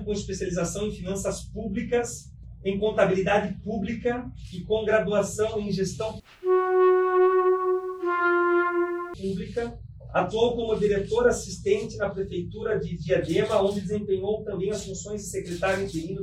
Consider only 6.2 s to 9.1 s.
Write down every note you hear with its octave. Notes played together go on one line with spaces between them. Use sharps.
F#4
F4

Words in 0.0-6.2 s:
com especialização em finanças públicas, em contabilidade pública e com graduação em gestão